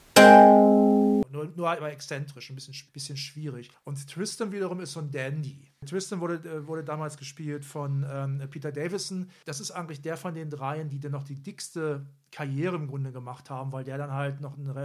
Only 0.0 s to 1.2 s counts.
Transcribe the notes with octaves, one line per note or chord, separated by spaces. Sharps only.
G#3 C4 G5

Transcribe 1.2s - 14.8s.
Nur, nur aber exzentrisch, ein bisschen, bisschen schwierig. Und Tristan wiederum ist so ein Dandy. Tristan wurde, äh, wurde damals gespielt von ähm, Peter Davison. Das ist eigentlich der von den dreien, die dann noch die dickste Karriere im Grunde gemacht haben, weil der dann halt noch